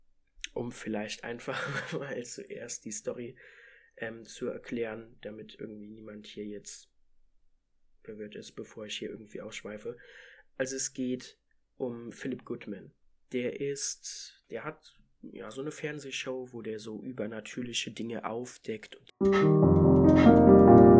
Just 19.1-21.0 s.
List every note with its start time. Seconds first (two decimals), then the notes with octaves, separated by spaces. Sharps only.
19.21 G3
19.41 D#3
19.63 F2
19.83 F1
20.04 D#4
20.26 A#3
20.47 G3
20.68 A#2